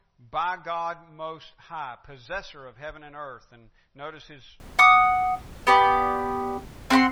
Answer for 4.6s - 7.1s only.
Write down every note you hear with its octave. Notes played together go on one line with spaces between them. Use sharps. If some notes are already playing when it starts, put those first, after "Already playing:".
F#5 D6 D#6
B3 G4 D5
C4 F#5 B5 C6